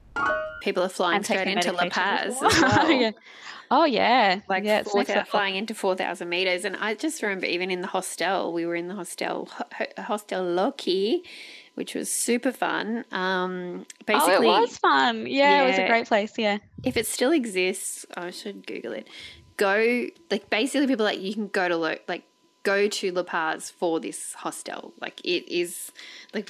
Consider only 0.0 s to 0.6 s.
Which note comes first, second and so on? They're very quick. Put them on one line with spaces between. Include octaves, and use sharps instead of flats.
F6 C#6 D#6 F#6 D#5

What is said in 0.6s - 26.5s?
people are flying straight into La Paz well. yeah. Oh yeah, like yeah, 4, flying into four thousand meters, and I just remember even in the hostel, we were in the hostel hostel Loki, which was super fun. Um, basically, oh, it was fun. Yeah, yeah, it was a great place. Yeah, if it still exists, I should Google it go like basically people like you can go to like go to La Paz for this hostel. Like it is like